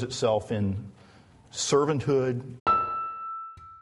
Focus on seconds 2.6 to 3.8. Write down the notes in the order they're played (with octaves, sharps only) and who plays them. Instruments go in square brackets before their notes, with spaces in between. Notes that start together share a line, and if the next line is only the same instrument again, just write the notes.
[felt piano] E6